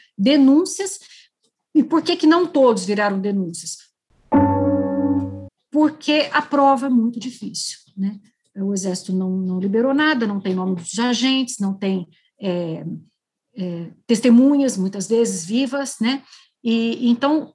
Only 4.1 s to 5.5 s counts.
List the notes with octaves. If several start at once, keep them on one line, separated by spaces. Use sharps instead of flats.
G2 C#4 C#5 A5